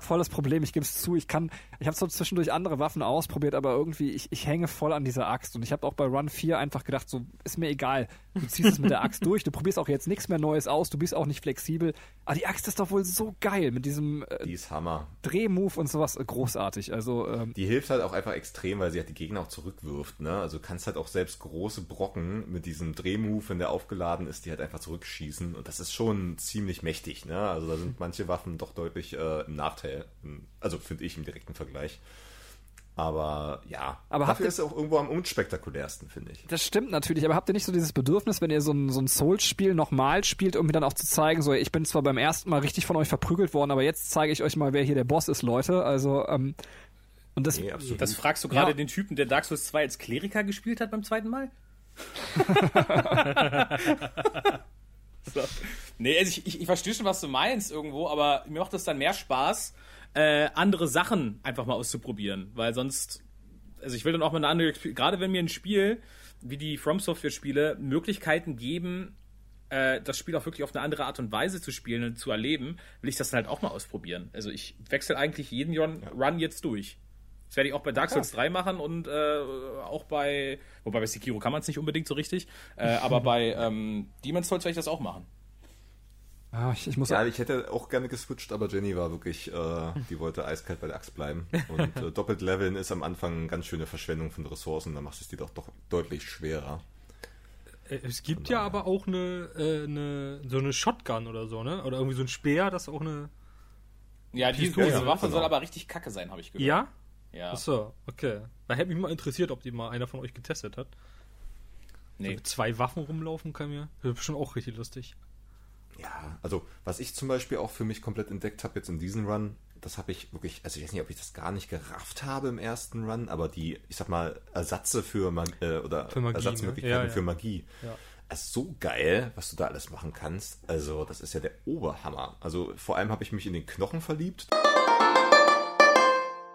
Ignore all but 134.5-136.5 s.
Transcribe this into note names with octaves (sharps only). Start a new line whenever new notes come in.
D#5
D5
C5
A#4
F3 A#3 D4 A4
C5
D5
D5
D5
C5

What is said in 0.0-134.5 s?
voll das Problem. Ich gebe es zu. Ich kann, ich habe so zwischendurch andere Waffen ausprobiert, aber irgendwie ich, ich hänge voll an dieser Axt. Und ich habe auch bei Run 4 einfach gedacht, so ist mir egal. Du ziehst es mit der Axt durch. Du probierst auch jetzt nichts mehr Neues aus. Du bist auch nicht flexibel. Aber die Axt ist doch wohl so geil mit diesem äh, Die ist Hammer. Drehmove und sowas äh, großartig. Also ähm, Die hilft halt auch einfach extrem, weil sie halt die Gegner auch zurückwirft. Ne? Also kannst halt auch selbst große Brocken mit diesem Drehmove, wenn der aufgeladen ist, die halt einfach zurückschießen. Und das ist schon ziemlich mächtig. Ne? Also da sind manche Waffen doch deutlich äh, im Nachteil. Also finde ich im direkten Vergleich. Aber ja, Aber habt dafür ihr- ist es auch irgendwo am unspektakulärsten, finde ich. Das stimmt natürlich, aber habt ihr nicht so dieses Bedürfnis, wenn ihr so ein, so ein Souls-Spiel nochmal spielt, um mir dann auch zu zeigen, so, ich bin zwar beim ersten Mal richtig von euch verprügelt worden, aber jetzt zeige ich euch mal, wer hier der Boss ist, Leute. Also, ähm, und das, Nee. Das fragst du gerade Ja. den Typen, der Dark Souls 2 als Kleriker gespielt hat beim zweiten Mal? so. Nee, also ich, ich, ich verstehe schon, was du meinst irgendwo, aber mir macht es dann mehr Spaß, äh, andere Sachen einfach mal auszuprobieren, weil sonst, also ich will dann auch mal eine andere, gerade wenn mir ein Spiel, wie die From Software Spiele, Möglichkeiten geben, äh, das Spiel auch wirklich auf eine andere Art und Weise zu spielen und zu erleben, will ich das dann halt auch mal ausprobieren. Also ich wechsle eigentlich jeden Run jetzt durch. Das werde ich auch bei Dark Souls 3 machen und äh, auch bei, wobei bei Sekiro kann man es nicht unbedingt so richtig, äh, aber bei ähm, Demon's Souls werde ich das auch machen. ah, ich, ich muss Ja, ich hätte auch gerne geswitcht, aber Jenny war wirklich, äh, die wollte eiskalt bei der Axt bleiben. Und äh, doppelt leveln ist am Anfang eine ganz schöne Verschwendung von Ressourcen, da macht es die doch, doch deutlich schwerer. Äh, Es gibt ja aber auch eine, äh, eine so eine Shotgun oder so, ne? Oder irgendwie so ein Speer, das auch eine. Ja, die, diese Waffe genau. soll aber richtig kacke sein, habe ich gehört. Ja? Ja. Achso, okay. Da hätte mich mal interessiert, ob die mal einer von euch getestet hat. So Nee. mit zwei Waffen rumlaufen kann mir. Das ist bestimmt auch richtig lustig. Ja, also was ich zum Beispiel auch für mich komplett entdeckt habe jetzt in diesem Run, das habe ich wirklich, also ich weiß nicht, ob ich das gar nicht gerafft habe im ersten Run, aber die, ich sag mal, Ersatze für, Mag äh, oder Für Magie, Ersatzmöglichkeiten ne? Ja, ja. für Magie. Ja. So geil, was du da alles machen kannst. Also, das ist ja der Oberhammer. Also, vor allem habe ich mich in den Knochen verliebt,